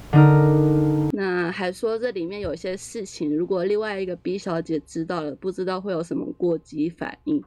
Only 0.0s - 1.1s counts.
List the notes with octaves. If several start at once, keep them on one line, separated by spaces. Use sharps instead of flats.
D3 D#4 A#4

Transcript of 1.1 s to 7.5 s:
那还说这里面有些事情，如果另外一个 B 小姐知道了，不知道会有什么过激反应。